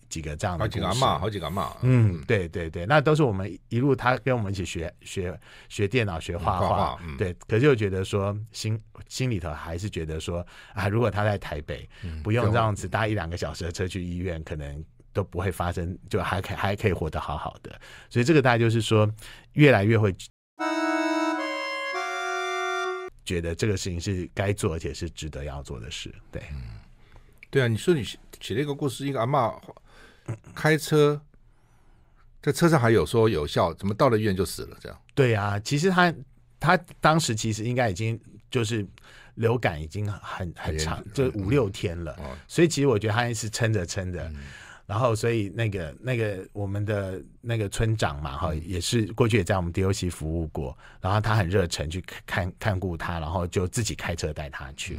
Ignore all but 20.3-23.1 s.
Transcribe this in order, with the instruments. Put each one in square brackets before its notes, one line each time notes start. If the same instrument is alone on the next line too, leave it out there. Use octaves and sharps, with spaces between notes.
[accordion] D#4 E4 F#5 E6
C#5 C6
F#4 F5 D6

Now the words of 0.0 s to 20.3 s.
几个这样的，好几个阿嬷，好几个阿嬷。嗯，对对对，那都是我们一路他跟我们一起学学学电脑、学画画。嗯、对，可是又觉得说心心里头还是觉得说啊，如果他在台北，嗯、不用这样子搭一两个小时的车去医院，可能都不会发生，就还可以还可以活得好好的。所以这个大概就是说，越来越会